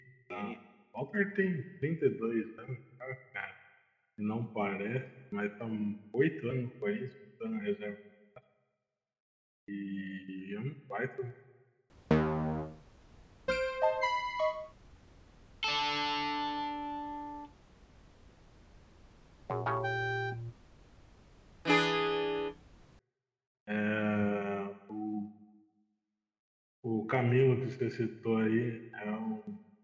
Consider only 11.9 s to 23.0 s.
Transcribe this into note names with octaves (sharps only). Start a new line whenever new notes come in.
D#2
A#1 C5 F6 D7
D#5 A5
B5 C7
D#5 C#6
D4 A4
F#2 A#2 G#4
A2 C#3 C#4 G4
G5
E3 D4 G#4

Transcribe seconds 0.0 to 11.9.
O Walter tem 32 anos, cara, cara. Não parece, mas tá 8 anos com isso, tá na reserva. E é um baita.